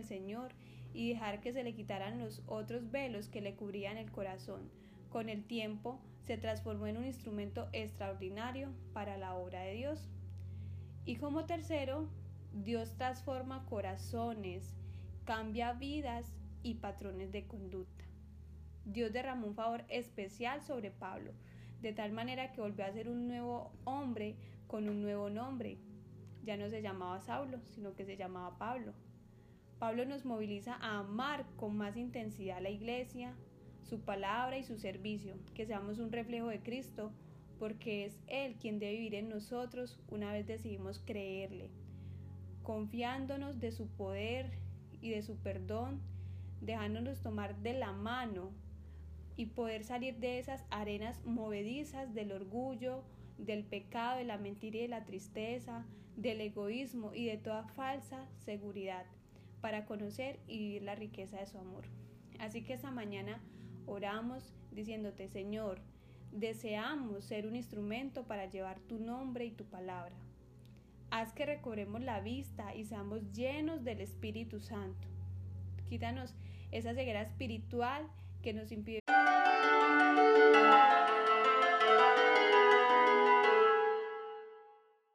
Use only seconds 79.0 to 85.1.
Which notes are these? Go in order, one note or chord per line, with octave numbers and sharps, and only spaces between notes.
D4 G5
F#4
A4
D4
D4
F#4
A4
D4
A3 G#5
C4
F4
A3
A3
C4
F4
A3
F#5
B3 G5
D#4
G#4
B3
B3
D#4
G#4
B3
A3 G#5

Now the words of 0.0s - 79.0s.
Señor y dejar que se le quitaran los otros velos que le cubrían el corazón. Con el tiempo se transformó en un instrumento extraordinario para la obra de Dios. Y como tercero, Dios transforma corazones, cambia vidas y patrones de conducta. Dios derramó un favor especial sobre Pablo. de tal manera que volvió a ser un nuevo hombre con un nuevo nombre. Ya no se llamaba Saulo, sino que se llamaba Pablo. Pablo nos moviliza a amar con más intensidad la iglesia, su palabra y su servicio, que seamos un reflejo de Cristo, porque es Él quien debe vivir en nosotros una vez decidimos creerle, confiándonos de su poder y de su perdón, dejándonos tomar de la mano y poder salir de esas arenas movedizas del orgullo, del pecado, de la mentira y de la tristeza, del egoísmo y de toda falsa seguridad, para conocer y vivir la riqueza de su amor. Así que esta mañana oramos diciéndote, Señor, deseamos ser un instrumento para llevar tu nombre y tu palabra. Haz que recobremos la vista y seamos llenos del Espíritu Santo. Quítanos esa ceguera espiritual que nos impide